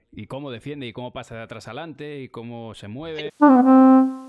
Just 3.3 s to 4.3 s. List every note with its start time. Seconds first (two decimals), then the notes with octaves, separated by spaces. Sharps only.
3.42 D4
3.49 C4
3.56 B3
3.62 C4